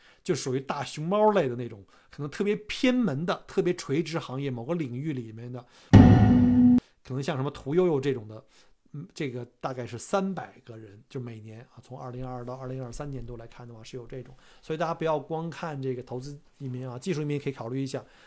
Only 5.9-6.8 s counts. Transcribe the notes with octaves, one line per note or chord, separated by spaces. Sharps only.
B3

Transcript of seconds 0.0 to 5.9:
就属于大熊猫类的那种，可能特别偏门的、特别垂直行业某个领域里面的，